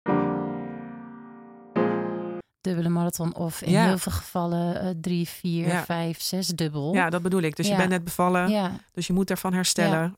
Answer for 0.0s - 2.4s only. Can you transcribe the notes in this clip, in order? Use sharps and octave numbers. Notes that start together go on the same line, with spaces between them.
F2 D3 G3 A#3
A#2 F3 G#3 C4